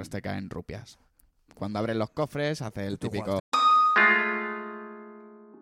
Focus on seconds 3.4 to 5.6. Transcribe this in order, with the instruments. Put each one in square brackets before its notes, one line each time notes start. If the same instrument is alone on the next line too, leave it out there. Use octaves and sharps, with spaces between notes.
[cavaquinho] D#6
[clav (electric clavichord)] G#3 A3 F4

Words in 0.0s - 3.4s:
pues te caen rupias. Cuando abres los cofres, hace el Tú típico.